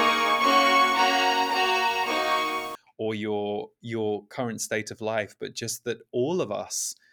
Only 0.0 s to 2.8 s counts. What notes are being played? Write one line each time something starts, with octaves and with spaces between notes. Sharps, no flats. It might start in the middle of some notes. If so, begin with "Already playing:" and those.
Already playing: A#3 D#4 G#4 C#6
A#3 C#4 F#4 C#6
A#3 C#4 F#4 A#5
A#3 F#4 A#5
A#3 D#4 F#4 C#6